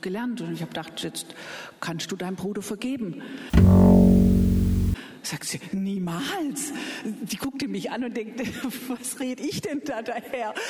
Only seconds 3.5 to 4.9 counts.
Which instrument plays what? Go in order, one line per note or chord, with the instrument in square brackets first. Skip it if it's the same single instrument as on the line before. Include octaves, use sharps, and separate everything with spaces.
[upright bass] F#1 D2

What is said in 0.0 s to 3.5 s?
gelernt. Und ich habe gedacht, jetzt kannst du deinem Bruder vergeben.